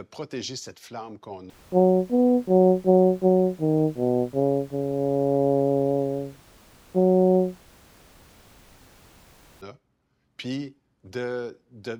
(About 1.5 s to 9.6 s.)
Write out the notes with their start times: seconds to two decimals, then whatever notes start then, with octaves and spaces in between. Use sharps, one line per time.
1.74 F#3
2.11 B3
2.48 F#3
2.86 F#3
3.23 F#3
3.60 D#3
3.97 B2
4.34 C#3
4.73 C#3
6.95 F#3